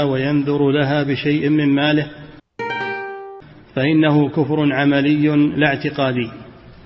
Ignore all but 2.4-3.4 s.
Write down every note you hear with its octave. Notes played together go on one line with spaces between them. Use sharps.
A#4
G5
G4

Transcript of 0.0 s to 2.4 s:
وينذر لها بشيء من ماله